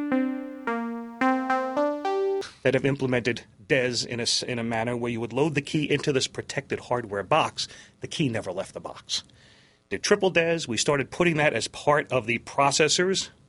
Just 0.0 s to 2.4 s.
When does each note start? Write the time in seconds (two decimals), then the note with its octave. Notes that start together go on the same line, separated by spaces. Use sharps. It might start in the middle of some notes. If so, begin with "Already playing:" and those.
Already playing: D4
0.12 C4
0.67 A#3
1.21 C4
1.50 C4
1.77 D4
2.05 G4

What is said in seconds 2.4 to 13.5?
that have implemented DES in a, in a manner where you would load the key into this protected hardware box. The key never left the box. Did triple DES. We started putting that as part of the processors